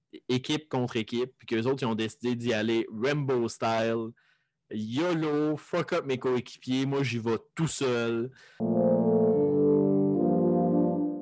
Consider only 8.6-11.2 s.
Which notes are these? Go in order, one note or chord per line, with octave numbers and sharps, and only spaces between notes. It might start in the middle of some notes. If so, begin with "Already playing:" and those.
Already playing: A#2 F3 A3
C5
A4
G2 D3 G3
G2 F3 A#3 F4
F4
D4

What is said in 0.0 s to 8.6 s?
équipe contre équipe, puis qu'eux autres, ils ont décidé d'y aller Rainbow style, YOLO, fuck up mes coéquipiers, moi j'y vais tout seul.